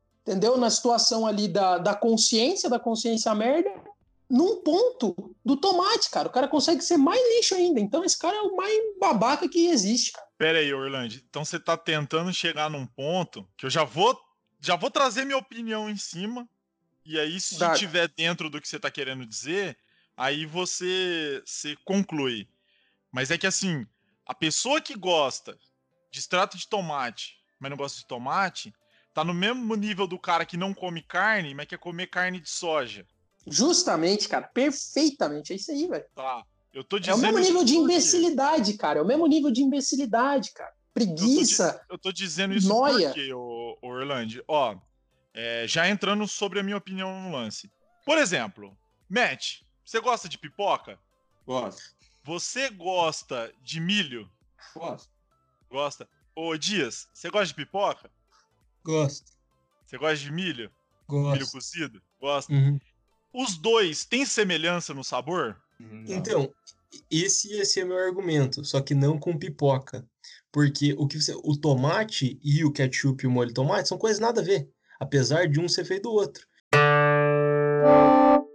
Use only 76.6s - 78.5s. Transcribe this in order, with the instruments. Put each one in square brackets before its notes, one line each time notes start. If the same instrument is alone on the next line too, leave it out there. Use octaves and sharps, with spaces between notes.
[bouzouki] D3
[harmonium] C4 D4 D5